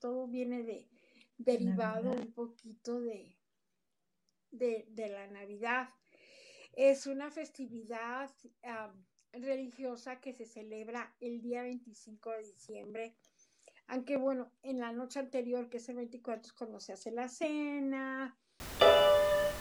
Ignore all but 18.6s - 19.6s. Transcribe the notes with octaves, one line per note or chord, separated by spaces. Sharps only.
G#4 B4 D5 E5